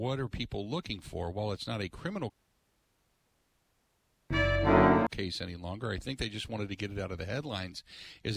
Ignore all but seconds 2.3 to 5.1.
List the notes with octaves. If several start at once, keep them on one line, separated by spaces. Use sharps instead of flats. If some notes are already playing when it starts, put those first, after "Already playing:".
F#1 E4 D5
F#2 A2 D3 A#3 D#4